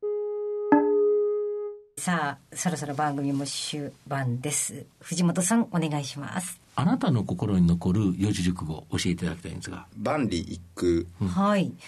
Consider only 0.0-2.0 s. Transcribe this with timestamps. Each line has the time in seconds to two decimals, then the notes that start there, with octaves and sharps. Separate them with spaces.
0.02 G#4
0.72 D4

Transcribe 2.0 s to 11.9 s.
さあ、そろそろ番組も終盤です。藤本さん、お願いします。あなたの心に残る四字熟語教えていただきたいんですが。万里一空。はい。